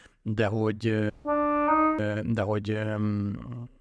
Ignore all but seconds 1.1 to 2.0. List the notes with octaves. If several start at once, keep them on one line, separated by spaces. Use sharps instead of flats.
D4
D#4